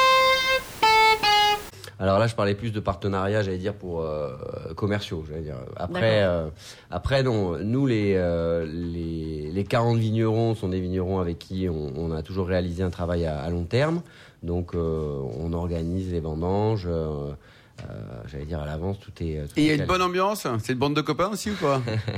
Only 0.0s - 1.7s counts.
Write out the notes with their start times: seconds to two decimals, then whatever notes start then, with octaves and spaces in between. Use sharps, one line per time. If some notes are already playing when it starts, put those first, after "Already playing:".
Already playing: C5
0.83 A4
1.24 G#4